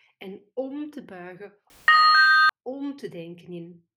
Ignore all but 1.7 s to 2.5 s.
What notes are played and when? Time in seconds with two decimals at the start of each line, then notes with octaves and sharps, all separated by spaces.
1.88 D#6 A#6
2.15 G6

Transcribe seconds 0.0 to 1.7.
en om te buigen,